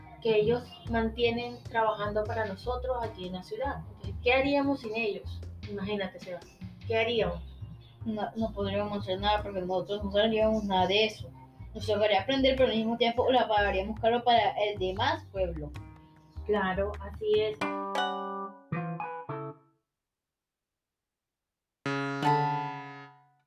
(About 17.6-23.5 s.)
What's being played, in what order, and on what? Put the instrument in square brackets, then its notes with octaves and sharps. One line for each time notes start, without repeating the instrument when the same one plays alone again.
[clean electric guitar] G3 [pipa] D4
[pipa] C#4 F#5
[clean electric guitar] E3 F3 F4
B4 G#5
C#3 E4 A4
[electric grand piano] C#3
[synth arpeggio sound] D3 [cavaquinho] F#5 A5 B5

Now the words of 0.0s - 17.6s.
que ellos mantienen trabajando para nosotros aquí en la ciudad. ¿Qué haríamos sin ellos? Imagínate, Seba. ¿Qué haríamos? No, podríamos hacer nada porque nosotros no sabríamos nada de eso. Nos tocaría aprender, pero al mismo tiempo la pagaríamos caro para el demás pueblo. Claro, así es.